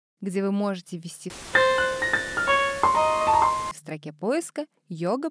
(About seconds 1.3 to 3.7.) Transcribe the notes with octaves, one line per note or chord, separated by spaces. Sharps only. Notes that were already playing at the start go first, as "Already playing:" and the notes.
C5 A6
F#6
A#6
A6
F6
C#5 C#6
C6
D#5 A#5
A5
A#5
C6